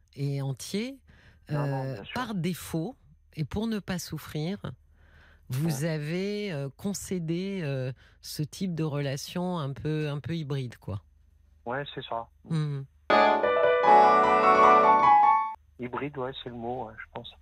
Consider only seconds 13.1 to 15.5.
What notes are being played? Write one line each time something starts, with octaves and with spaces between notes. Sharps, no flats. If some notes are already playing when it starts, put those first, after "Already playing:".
Already playing: A2 G#3 D4 F#4
B4 D5
E5
B4 D5
B2 F#3 A3 D4 F#4 G#5 B5
B5 D6
B5 D6
C#6 E6
C#6
B5 D6
A5 C#6
C#6
G#5 B5
A5 C#6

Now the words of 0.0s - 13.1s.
et entier. Non, non, Euh, par défaut, et pour ne pas souffrir, vous avez euh, concédé euh, ce type de relation un peu, un peu hybride, quoi. Ouais, c'est ça. Mhm.